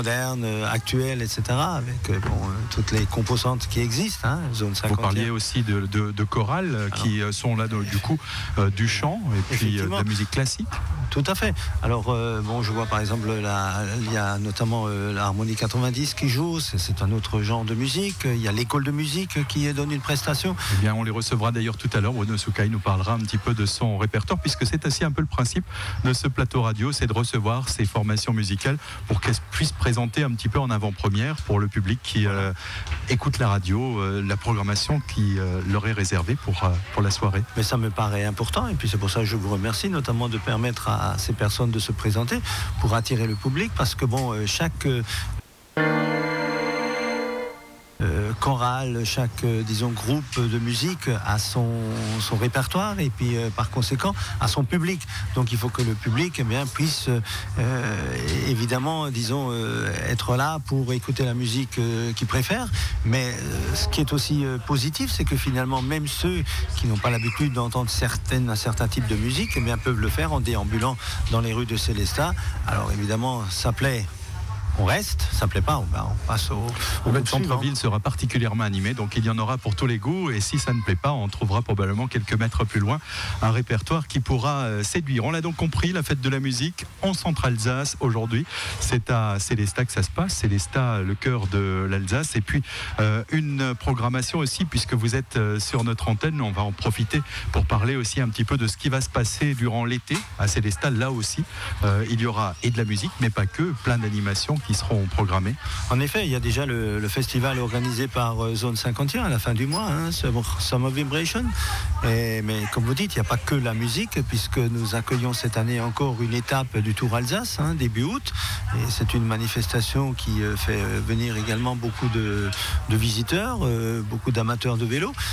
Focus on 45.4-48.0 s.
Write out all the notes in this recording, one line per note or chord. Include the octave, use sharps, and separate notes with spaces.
D#3 A#3 D4 B4 F6 A6 C7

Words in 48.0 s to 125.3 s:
chorale, chaque euh, disons groupe de musique a son, son répertoire et puis par conséquent a son public. Donc il faut que le public eh bien, puisse évidemment disons être là pour écouter la musique qu'il préfère. Mais ce qui est aussi positif, c'est que finalement même ceux qui n'ont pas l'habitude d'entendre un certain type de musique eh peuvent le faire en déambulant dans les rues de Célestat. Alors évidemment, ça plaît on reste, ça plaît pas, on, passe au, Le centre-ville sera particulièrement animé, donc il y en aura pour tous les goûts. Et si ça ne plaît pas, on trouvera probablement quelques mètres plus loin un répertoire qui pourra euh, séduire. On l'a donc compris, la fête de la musique en Centre-Alsace aujourd'hui, c'est à Célestat que ça se passe. Célestat, le cœur de l'Alsace. Et puis euh, une programmation aussi, puisque vous êtes euh, sur notre antenne, on va en profiter pour parler aussi un petit peu de ce qui va se passer durant l'été à Célestat. Là aussi, il y aura et de la musique, mais pas que, plein d'animations qui seront programmés En effet, il y a déjà le, festival organisé par euh, Zone 51 à la fin du mois, hein, Summer Vibration. Mais comme vous dites, il n'y a pas que la musique, puisque nous accueillons cette année encore une étape du Tour Alsace, hein, début août. Et c'est une manifestation qui euh, fait euh, venir également beaucoup de, visiteurs, beaucoup d'amateurs de vélo.